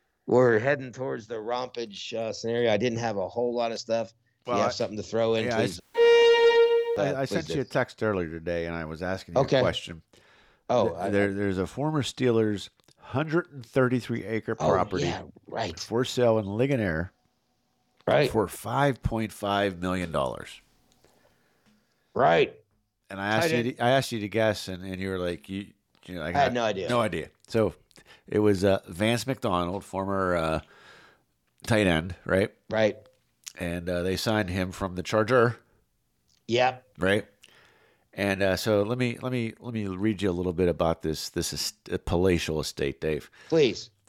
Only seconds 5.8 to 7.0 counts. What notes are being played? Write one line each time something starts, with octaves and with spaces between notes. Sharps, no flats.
A#4